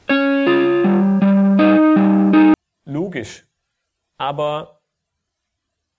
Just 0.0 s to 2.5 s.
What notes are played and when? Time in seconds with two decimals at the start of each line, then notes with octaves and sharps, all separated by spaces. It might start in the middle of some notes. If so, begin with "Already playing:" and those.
0.09 C#4 C#5
0.47 F4
0.84 G3
1.22 G3
1.59 D#4 D#5
1.96 G3
2.33 D#4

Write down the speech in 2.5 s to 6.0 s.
logisch. Aber